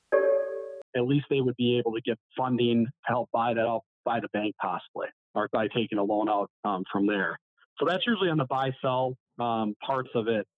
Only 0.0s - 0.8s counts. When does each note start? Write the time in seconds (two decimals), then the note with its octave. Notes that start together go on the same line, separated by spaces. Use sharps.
0.12 G4 A4 C#5 D5